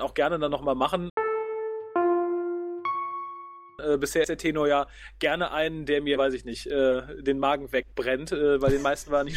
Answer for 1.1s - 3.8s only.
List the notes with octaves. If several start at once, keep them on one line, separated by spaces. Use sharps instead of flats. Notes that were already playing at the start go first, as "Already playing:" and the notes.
A4
F4
C#6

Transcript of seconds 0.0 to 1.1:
auch gerne dann nochmal machen.